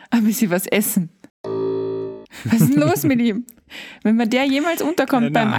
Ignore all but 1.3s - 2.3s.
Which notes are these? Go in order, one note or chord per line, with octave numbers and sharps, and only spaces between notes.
A1